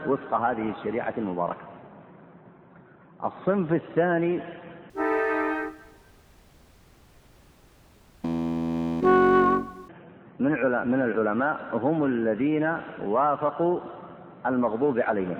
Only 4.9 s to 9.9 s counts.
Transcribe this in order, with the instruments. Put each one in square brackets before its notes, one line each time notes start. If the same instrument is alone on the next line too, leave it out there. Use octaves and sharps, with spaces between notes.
[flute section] D#4 E4 G4 A4
[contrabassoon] E2
[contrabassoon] F#1 [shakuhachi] F#4